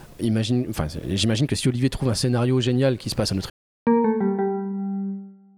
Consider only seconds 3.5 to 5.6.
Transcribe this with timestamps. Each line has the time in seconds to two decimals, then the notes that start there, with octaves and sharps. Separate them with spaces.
3.87 A#3
4.04 A3
4.21 G3
4.39 G3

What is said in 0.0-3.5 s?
imagine, enfin, j'imagine que si Olivier trouve un scénario génial qui se passe à notre